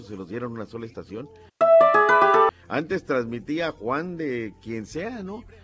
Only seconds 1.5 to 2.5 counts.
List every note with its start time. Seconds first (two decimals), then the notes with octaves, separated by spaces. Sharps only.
1.61 E5
1.80 D5
1.94 G#4
2.09 B4
2.21 G4
2.34 A4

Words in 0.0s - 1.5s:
se los dieron una sola estación.